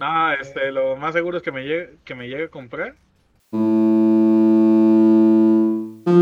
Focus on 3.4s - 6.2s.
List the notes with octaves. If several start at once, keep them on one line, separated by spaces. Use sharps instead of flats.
A2
F3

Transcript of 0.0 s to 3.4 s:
Ah, este, lo más seguro es que me llegue, que me llegue a comprar.